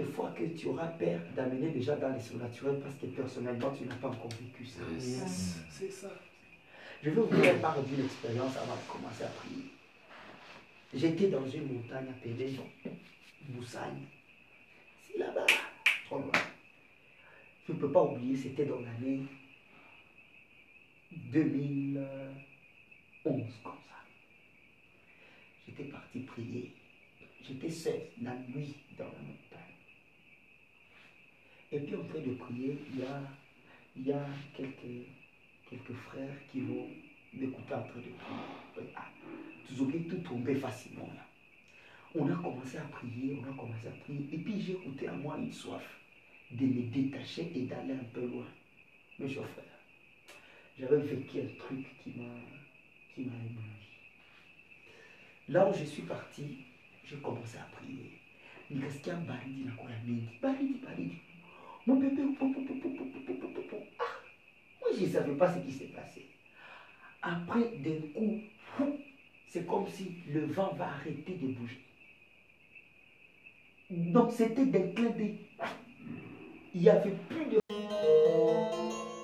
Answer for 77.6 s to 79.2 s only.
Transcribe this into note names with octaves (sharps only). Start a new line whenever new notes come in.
G#3
D#4
D#3
E3
A3
F4
C#5